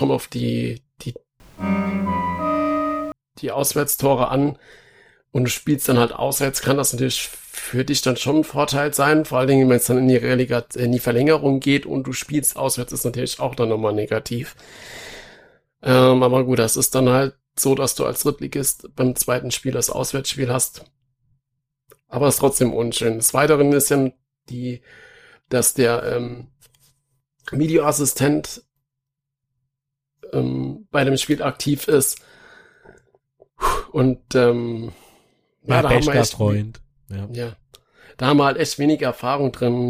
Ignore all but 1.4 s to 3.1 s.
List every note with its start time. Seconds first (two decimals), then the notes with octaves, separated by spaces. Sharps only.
1.60 F#2 G3 D#4
2.06 F2 B5
2.39 D4 D#5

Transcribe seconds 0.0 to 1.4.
kommt auf die, die,